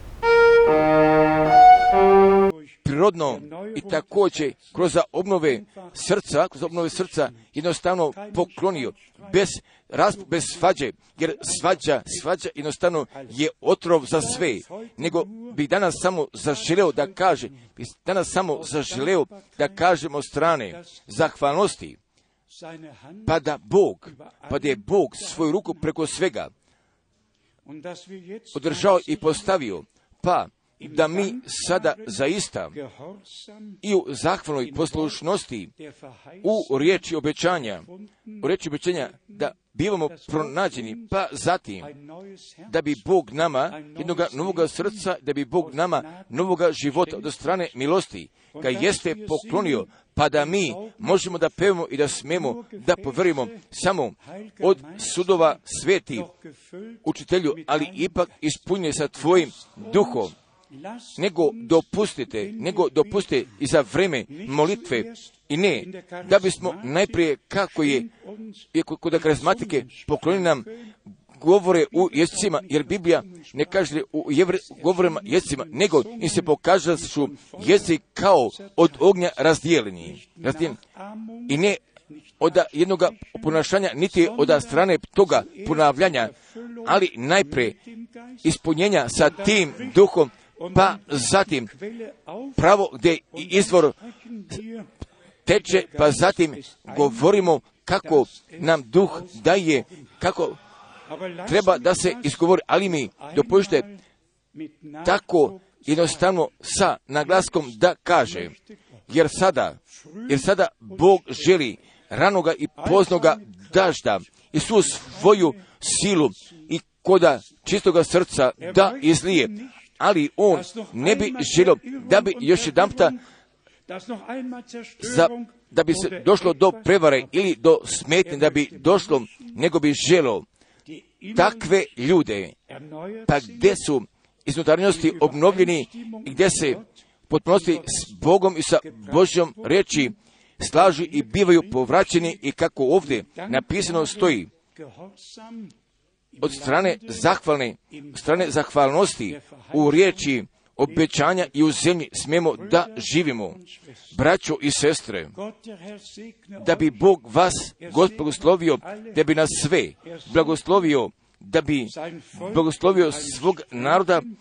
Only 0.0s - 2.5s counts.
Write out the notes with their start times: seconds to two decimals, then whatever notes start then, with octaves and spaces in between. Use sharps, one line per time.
0.24 A#4
0.68 D#3
1.48 F#5
1.94 G3